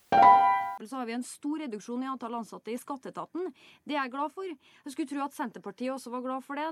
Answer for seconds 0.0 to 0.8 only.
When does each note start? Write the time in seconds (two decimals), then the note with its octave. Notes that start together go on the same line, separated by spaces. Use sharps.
0.12 G5
0.17 F5
0.22 B5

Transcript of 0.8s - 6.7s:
så har vi en stor reduksjon i antall ansatte i skatteetaten. Det er jeg glad for. Jeg skulle tro at Senterpartiet også var glad for det.